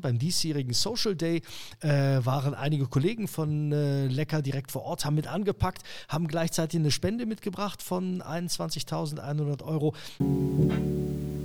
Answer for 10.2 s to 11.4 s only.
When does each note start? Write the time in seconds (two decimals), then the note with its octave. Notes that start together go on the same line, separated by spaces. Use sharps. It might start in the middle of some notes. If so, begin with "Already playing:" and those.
Already playing: D2 C#3 F#3
10.58 D2 D3 F#3